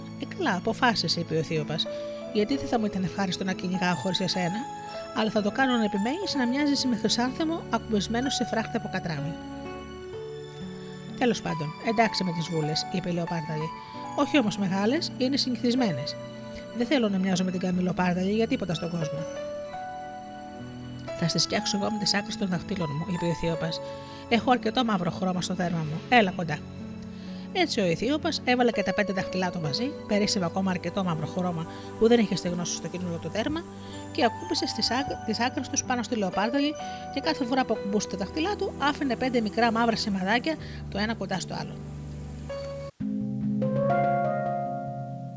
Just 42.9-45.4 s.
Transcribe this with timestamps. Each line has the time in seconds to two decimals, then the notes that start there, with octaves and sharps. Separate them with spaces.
43.00 D#3 G#3 C4
43.21 C3
43.41 D#3 G#3 C4
43.62 C#3 C5
43.76 C#5
43.83 F#3 A#3
43.90 F5
44.04 C#3 F5
44.25 F#3 A#3 D#5
44.46 C3 F5
44.66 F3 C4
44.87 C3
45.08 F3 C4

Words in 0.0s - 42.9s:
Ε, καλά, αποφάσισε, είπε ο Θείοπα, γιατί δεν θα μου ήταν ευχάριστο να κυνηγάω χωρίς εσένα, αλλά θα το κάνω να επιμένεις να μοιάζεις με χρυσάνθεμο ακουμπισμένο σε φράχτη από κατράμι. Τέλος πάντων, εντάξει με τις βούλες, είπε η Λεοπάρδαλη. Όχι όμως μεγάλες, είναι συνηθισμένες. Δεν θέλω να μοιάζω με την καμιλοπάρδαλη για τίποτα στον κόσμο. Θα σε φτιάξω εγώ με τις άκρες των δαχτύλων μου, είπε ο Θείοπα. Έχω αρκετό μαύρο χρώμα στο δέρμα μου. Έλα κοντά. Έτσι ο Αιθίωπα έβαλε και τα πέντε δαχτυλά του μαζί, περίσσευε ακόμα αρκετό μαύρο χρώμα που δεν είχε στεγνώσει στο καινούριο του τέρμα και ακούμπησε τις άκρες τους πάνω στη λεοπάρδαλη και κάθε φορά που ακουμπούσε τα δαχτυλά του άφηνε πέντε μικρά μαύρα σημαδάκια το ένα κοντά στο άλλο.